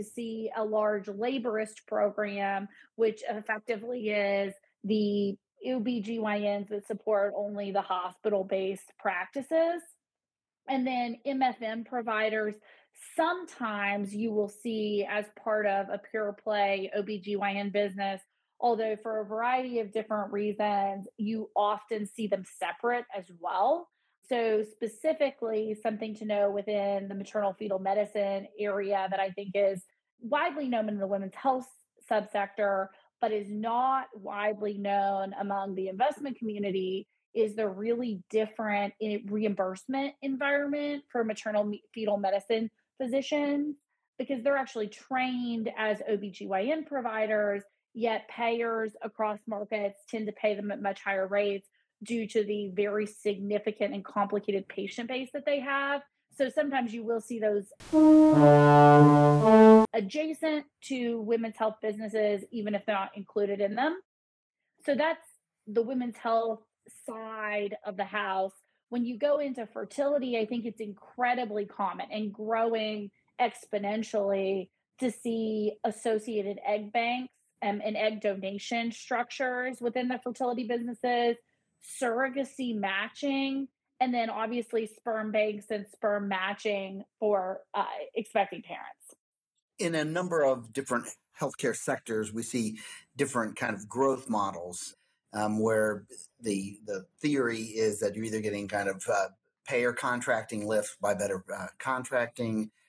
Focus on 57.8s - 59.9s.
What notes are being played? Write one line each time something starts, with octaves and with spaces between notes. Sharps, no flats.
D#4
D3
D3
A3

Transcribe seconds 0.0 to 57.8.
see a large laborist program, which effectively is the OBGYNs that support only the hospital based practices. And then MFM providers, sometimes you will see as part of a pure play OBGYN business although for a variety of different reasons, you often see them separate as well. So, specifically, something to know within the maternal fetal medicine area that I think is widely known in the women's health subsector, but is not widely known among the investment community is the really different reimbursement environment for maternal fetal medicine physicians because they're actually trained as OBGYN providers yet payers across markets tend to pay them at much higher rates due to the very significant and complicated patient base that they have. So sometimes you will see those